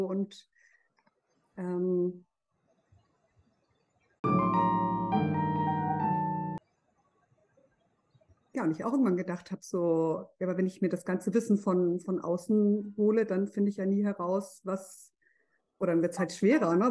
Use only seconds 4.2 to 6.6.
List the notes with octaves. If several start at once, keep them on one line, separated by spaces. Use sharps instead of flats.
A#1 A2 F#3 D6
C6
A#5
G2 D#3 A3 G5
A#5
A#5
G5
F#5
G5
D#3 F#3 A5